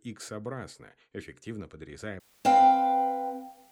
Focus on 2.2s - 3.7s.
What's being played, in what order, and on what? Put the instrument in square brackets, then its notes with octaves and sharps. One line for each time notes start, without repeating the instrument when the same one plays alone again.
[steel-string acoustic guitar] C4 B4 F5 G5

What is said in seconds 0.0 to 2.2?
X-образно, эффективно подрезая